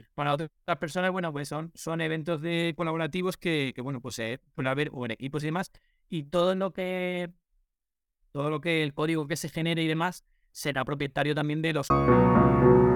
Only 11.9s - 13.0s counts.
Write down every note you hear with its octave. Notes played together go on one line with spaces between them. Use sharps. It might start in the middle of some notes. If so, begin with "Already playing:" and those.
Already playing: C#2 C#6 D#6
B2 F#3
C#2
B2 F#3